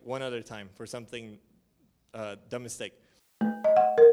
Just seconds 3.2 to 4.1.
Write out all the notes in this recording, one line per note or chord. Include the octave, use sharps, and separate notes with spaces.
A3
D#5
F#5
A#4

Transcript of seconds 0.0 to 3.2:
one other time for something, uh, dumb mistake.